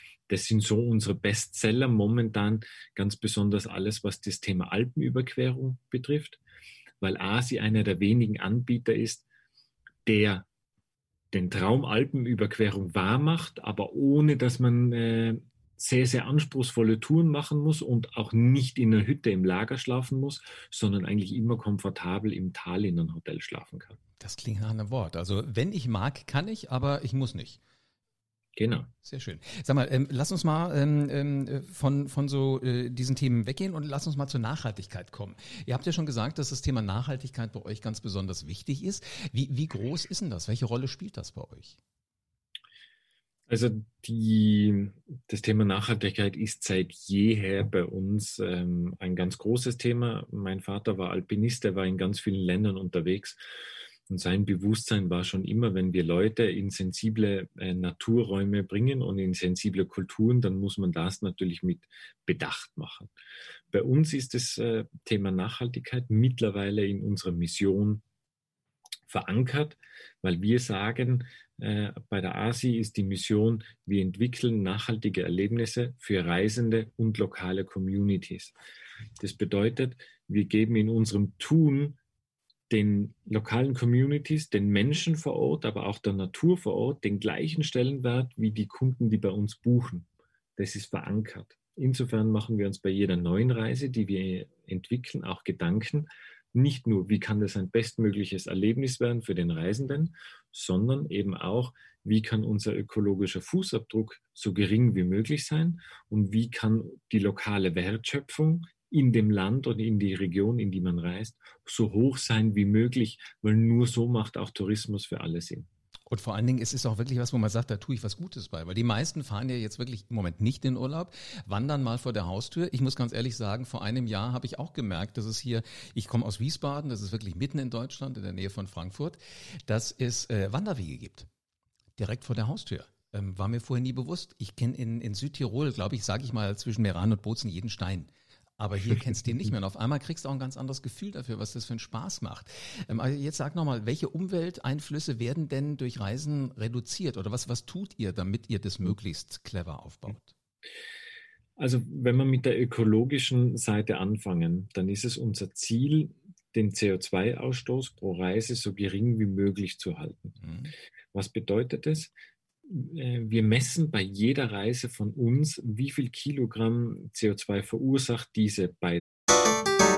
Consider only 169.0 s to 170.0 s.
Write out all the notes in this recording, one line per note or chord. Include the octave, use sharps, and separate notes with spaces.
D4 F4 F#4 B4 D#5 E5
A3 D5
G4
F#3 G3 A3 D#4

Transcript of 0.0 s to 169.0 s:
Das sind so unsere Bestseller momentan, ganz besonders alles, was das Thema Alpenüberquerung betrifft, weil Asi einer der wenigen Anbieter ist, der den Traum Alpenüberquerung wahr macht, aber ohne dass man äh, sehr, sehr anspruchsvolle Touren machen muss und auch nicht in einer Hütte im Lager schlafen muss, sondern eigentlich immer komfortabel im Tal in einem Hotel schlafen kann. Das klingt nach einem Wort. Also wenn ich mag, kann ich, aber ich muss nicht. Genau. Sehr schön. Sag mal, ähm, lass uns mal ähm, ähm, von, von so äh, diesen Themen weggehen und lass uns mal zur Nachhaltigkeit kommen. Ihr habt ja schon gesagt, dass das Thema Nachhaltigkeit bei euch ganz besonders wichtig ist. Wie, wie groß ist denn das? Welche Rolle spielt das bei euch? Also die, das Thema Nachhaltigkeit ist seit jeher bei uns ähm, ein ganz großes Thema. Mein Vater war Alpinist, er war in ganz vielen Ländern unterwegs und sein Bewusstsein war schon immer, wenn wir Leute in sensible äh, Naturräume bringen und in sensible Kulturen, dann muss man das natürlich mit Bedacht machen. Bei uns ist das äh, Thema Nachhaltigkeit mittlerweile in unserer Mission verankert, weil wir sagen, äh, bei der ASI ist die Mission, wir entwickeln nachhaltige Erlebnisse für Reisende und lokale Communities. Das bedeutet, wir geben in unserem Tun den lokalen Communities, den Menschen vor Ort, aber auch der Natur vor Ort den gleichen Stellenwert wie die Kunden, die bei uns buchen. Das ist verankert. Insofern machen wir uns bei jeder neuen Reise, die wir entwickeln, auch Gedanken, nicht nur, wie kann das ein bestmögliches Erlebnis werden für den Reisenden, sondern eben auch, wie kann unser ökologischer Fußabdruck so gering wie möglich sein und wie kann die lokale Wertschöpfung in dem Land und in die Region, in die man reist, so hoch sein wie möglich, weil nur so macht auch Tourismus für alle Sinn. Und vor allen Dingen, es ist auch wirklich was, wo man sagt, da tue ich was Gutes bei. Weil die meisten fahren ja jetzt wirklich im Moment nicht in Urlaub, wandern mal vor der Haustür. Ich muss ganz ehrlich sagen, vor einem Jahr habe ich auch gemerkt, dass es hier, ich komme aus Wiesbaden, das ist wirklich mitten in Deutschland, in der Nähe von Frankfurt, dass es äh, Wanderwege gibt. Direkt vor der Haustür. Ähm, war mir vorher nie bewusst. Ich kenne in, in Südtirol, glaube ich, sage ich mal, zwischen Meran und Bozen jeden Stein aber hier kennst du ihn nicht mehr. Und auf einmal kriegst du auch ein ganz anderes Gefühl dafür, was das für einen Spaß macht. Ähm, also jetzt sag nochmal, welche Umwelteinflüsse werden denn durch Reisen reduziert oder was, was tut ihr, damit ihr das möglichst clever aufbaut? Also wenn wir mit der ökologischen Seite anfangen, dann ist es unser Ziel, den CO2-Ausstoß pro Reise so gering wie möglich zu halten. Mhm. Was bedeutet das? Äh, wir messen bei jeder Reise von uns, wie viel Kilogramm CO2 verursacht diese bei